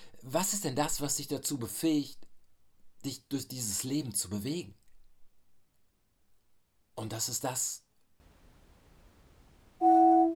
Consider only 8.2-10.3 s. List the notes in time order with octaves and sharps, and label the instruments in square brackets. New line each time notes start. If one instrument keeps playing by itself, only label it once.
[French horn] E4 [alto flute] F#5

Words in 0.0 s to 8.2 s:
Was ist denn das, was dich dazu befähigt, dich durch dieses Leben zu bewegen? Und das ist das,